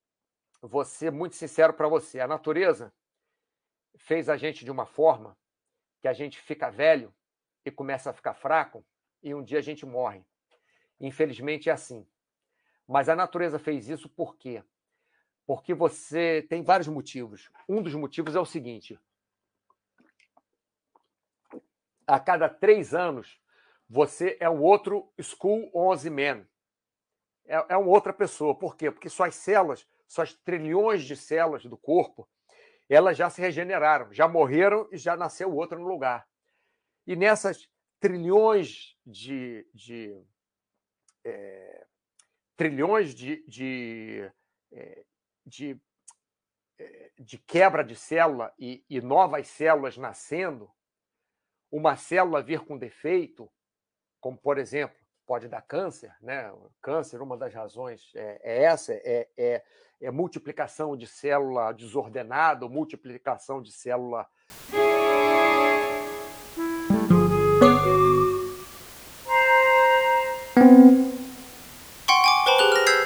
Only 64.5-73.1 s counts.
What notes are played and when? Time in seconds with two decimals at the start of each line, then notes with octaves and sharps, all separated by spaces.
64.74 D4 E4 G#4 C#5
66.56 E4
66.90 G3 A3
67.10 G1 F3 G#4
67.29 G#4
67.61 B3 C#5 D6 C7
67.84 F#4
69.25 C5 A#5
70.57 B3 C4
72.08 F#5 G5 C6 C#6
72.24 G5 G#5 D6
72.46 B4 C5 G5 A5 B5
72.58 G4 G#4 F#6 G7
72.72 F6 A#6
72.87 E6 G6 G#6 B6 C7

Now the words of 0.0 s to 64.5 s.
vou ser muito sincero para você. A natureza fez a gente de uma forma que a gente fica velho e começa a ficar fraco e um dia a gente morre. Infelizmente é assim. Mas a natureza fez isso por quê? Porque você tem vários motivos. Um dos motivos é o seguinte: a cada três anos você é um outro School 11 Man. É, é uma outra pessoa. Por quê? Porque suas células, suas trilhões de células do corpo, elas já se regeneraram, já morreram e já nasceu outra no lugar. E nessas trilhões de, de é, trilhões de, de, é, de, é, de, quebra de célula e, e novas células nascendo, uma célula vir com defeito, como por exemplo, pode dar câncer, né? Câncer, uma das razões é, é essa, é, é, é, multiplicação de célula desordenada, multiplicação de célula